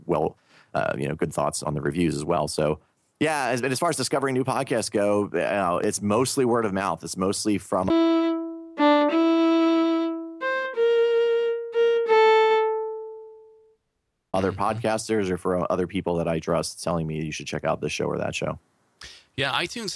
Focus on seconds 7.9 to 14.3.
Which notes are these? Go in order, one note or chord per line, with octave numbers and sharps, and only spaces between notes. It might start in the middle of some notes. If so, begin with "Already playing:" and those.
Already playing: E4
D4
E4
C5
A#4
A#4
A4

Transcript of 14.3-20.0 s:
other podcasters or from other people that I trust telling me you should check out this show or that show. Yeah, iTunes